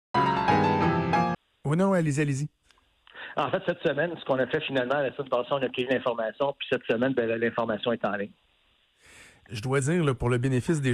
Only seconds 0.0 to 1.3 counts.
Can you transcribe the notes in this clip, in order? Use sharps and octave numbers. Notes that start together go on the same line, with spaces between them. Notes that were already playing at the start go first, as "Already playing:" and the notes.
C#2 C#3 F#3 B5
A#5
A5
G2 D#3 G#3 B3 G#5
A5
F2 C3 E3
F3 A#3 G#5